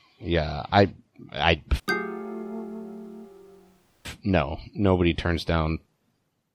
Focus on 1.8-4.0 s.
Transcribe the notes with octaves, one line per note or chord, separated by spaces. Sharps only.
F#3 A3 F4 G4 G#4 D#6 G6 C7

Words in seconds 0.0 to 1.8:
Yeah. I, I,